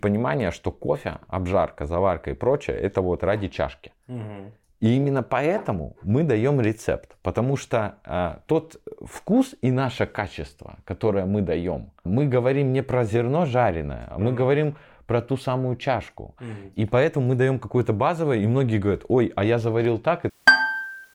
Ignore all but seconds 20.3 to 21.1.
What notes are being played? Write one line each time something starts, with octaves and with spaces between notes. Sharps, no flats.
G6